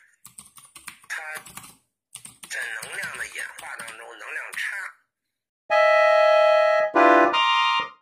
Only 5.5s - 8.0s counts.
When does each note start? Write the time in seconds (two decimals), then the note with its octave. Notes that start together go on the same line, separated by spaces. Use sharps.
5.71 D#5 E5 G#5
6.95 D4 E4 F4 G4 B4
7.33 A#5 C6 D6 D#6 F6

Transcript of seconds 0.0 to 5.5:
它在能量的演化当中，能量差、